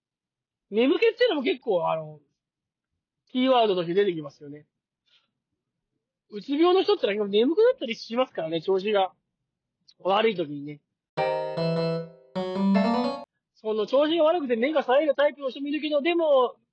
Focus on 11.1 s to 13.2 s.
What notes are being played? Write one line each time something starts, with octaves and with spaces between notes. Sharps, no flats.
D#3 G4 C5 D#5 G5 A#5
E3
E3
F#3
G3
A3 D5 F5 A5
A#3
B3
C#4